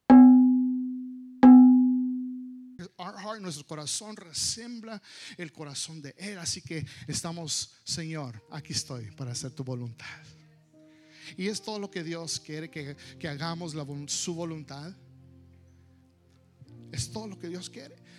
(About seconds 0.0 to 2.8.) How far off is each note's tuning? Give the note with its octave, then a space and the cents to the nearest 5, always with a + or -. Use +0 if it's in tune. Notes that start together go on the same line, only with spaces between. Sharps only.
B3 +45
B3 +40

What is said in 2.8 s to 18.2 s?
our heart, nuestro corazón resembla el corazón de Él. Así que estamos, Señor, aquí estoy para hacer tu voluntad. Y es todo lo que Dios quiere que, que hagamos su voluntad. Es todo lo que Dios quiere.